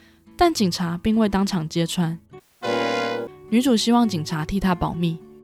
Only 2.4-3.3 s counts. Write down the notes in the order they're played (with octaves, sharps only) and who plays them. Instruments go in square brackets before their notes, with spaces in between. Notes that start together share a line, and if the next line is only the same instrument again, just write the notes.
[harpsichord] G2 A#2 A#3 [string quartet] B3 C#4 D#4 [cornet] F4 [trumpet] B4